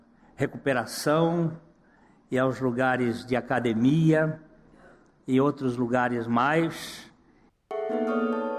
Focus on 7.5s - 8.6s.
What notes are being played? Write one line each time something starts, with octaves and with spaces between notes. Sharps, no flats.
G#4 A4 E5 F#5 C#6
A#3 B3 D#4 A4 B4 F#5
B4 C#5 D5 C#6 D#6 F6
C#5 A5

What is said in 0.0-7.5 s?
recuperação e aos lugares de academia e outros lugares mais.